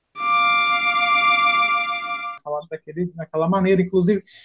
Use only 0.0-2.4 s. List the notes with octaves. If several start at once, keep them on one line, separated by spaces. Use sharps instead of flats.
F5 D6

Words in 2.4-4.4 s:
falado daquele, daquela maneira. Inclusive,